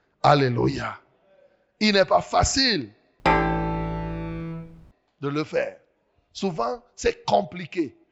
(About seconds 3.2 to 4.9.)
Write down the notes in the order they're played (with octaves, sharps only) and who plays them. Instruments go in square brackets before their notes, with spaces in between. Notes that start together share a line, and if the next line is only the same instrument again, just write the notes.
[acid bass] A1 [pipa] D3 [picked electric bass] E3 [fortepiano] G4 A4 G5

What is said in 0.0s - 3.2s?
Alléluia. Il n'est pas facile